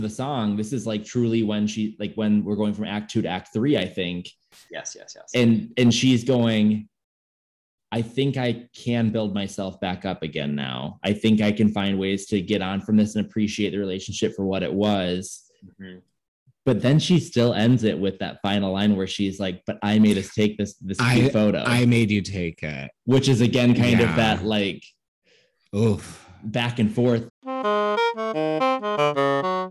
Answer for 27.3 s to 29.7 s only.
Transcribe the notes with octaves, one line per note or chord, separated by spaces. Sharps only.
C4
G#3
A#4
A3
D#3
C4
G#3
D3
C#3
F#3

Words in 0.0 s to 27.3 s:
the song, this is like truly when she, like when we're going from act two to act three, I think. yes, yes, yes. And, and she's going, I think I can build myself back up again now. I think I can find ways to get on from this and appreciate the relationship for what it was Mhm. But then she still ends it with that final line where she's like, "But I made us take this this I- photo," I made you take it. which is again kind Yeah. of that like Oof. back and forth.